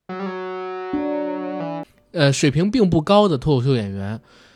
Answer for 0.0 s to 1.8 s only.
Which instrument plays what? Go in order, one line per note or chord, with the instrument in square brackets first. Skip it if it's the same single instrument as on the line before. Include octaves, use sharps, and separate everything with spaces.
[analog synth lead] F#3
G3
F#3
[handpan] D4
[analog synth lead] E3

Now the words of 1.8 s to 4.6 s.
呃，水平并不高的脱口秀演员，